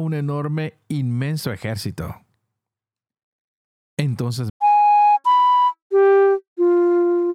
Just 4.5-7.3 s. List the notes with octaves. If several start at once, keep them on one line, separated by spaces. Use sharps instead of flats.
G#5
B5
G4
F4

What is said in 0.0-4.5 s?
un enorme, inmenso ejército. Entonces